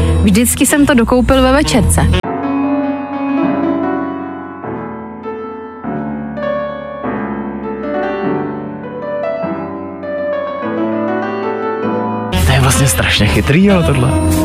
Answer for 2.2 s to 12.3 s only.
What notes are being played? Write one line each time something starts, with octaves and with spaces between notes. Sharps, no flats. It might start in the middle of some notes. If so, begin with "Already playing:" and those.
F#2 C#3 F#3 B3 A4
C#4
D4
C#4
C#4
C#4
E4
F#2 C#3 E3 G3 D4
E4
F#4
E2 B2 A3
A4
D2 C#3 F#3
D5
C#5
C#2 B2 A3
A4
D4
F#4
G4
G2 D3 F#3 A3
B4
D5
E5
F#2 E3 G3
D5
D5
C#5
C#5
A2 E3 A3 B4
E4
D4
F#4
G4
A4
A4
A1 A2 G3 B3 B4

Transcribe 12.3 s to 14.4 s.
To je vlastně strašně chytrý, jo, tohle.